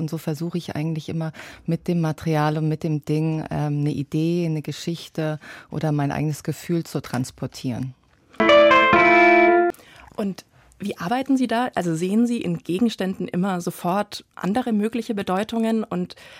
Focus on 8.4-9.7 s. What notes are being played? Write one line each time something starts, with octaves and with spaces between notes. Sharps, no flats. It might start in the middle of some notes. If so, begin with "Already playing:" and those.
Already playing: A3 E4
D5
C5
A3 E4 F4